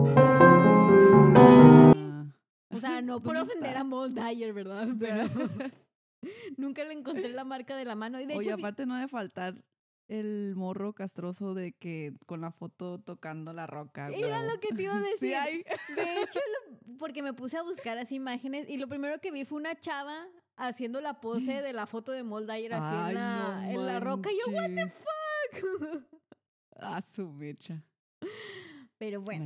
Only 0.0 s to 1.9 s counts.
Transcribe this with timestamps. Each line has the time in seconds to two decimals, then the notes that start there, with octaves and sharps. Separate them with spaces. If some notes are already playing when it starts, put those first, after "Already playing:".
Already playing: C#3 A#3
0.16 C#3 C4 C5
0.40 F3 C4 C5
0.64 G#3
0.88 G3
1.12 D2
1.35 C3 B3 B4
1.59 D#3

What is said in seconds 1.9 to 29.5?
Ah. O sea, no por ofender a Mold Dyer, ¿verdad? Pero nunca le encontré la marca de la mano. Y de Oye, aparte no debe faltar el morro castroso de que con la foto tocando la roca. Era lo que te iba a decir. De hecho, porque me puse a buscar así imágenes y lo primero que vi fue una chava haciendo la pose de la foto de Moldayer así en, la, roca. Y yo, ¿What the fuck? A su mecha. Pero bueno.